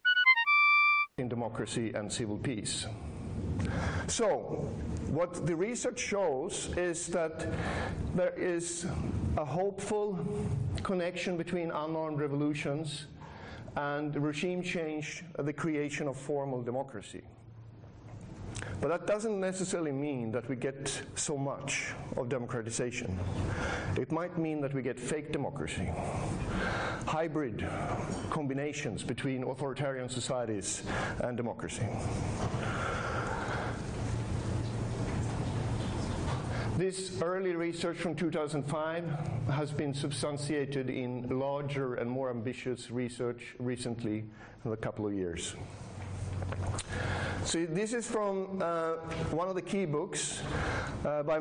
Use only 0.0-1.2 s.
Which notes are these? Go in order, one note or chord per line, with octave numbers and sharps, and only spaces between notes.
F#6
F#6
C6
A#5
D6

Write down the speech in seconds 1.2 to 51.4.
in democracy and civil peace. So, what the research shows is that there is a hopeful connection between unarmed revolutions and regime change, the creation of formal democracy. But that doesn't necessarily mean that we get so much of democratization. It might mean that we get fake democracy, hybrid combinations between authoritarian societies and democracy. This early research from 2005 has been substantiated in larger and more ambitious research recently in a couple of years. So this is from uh, one of the key books uh, by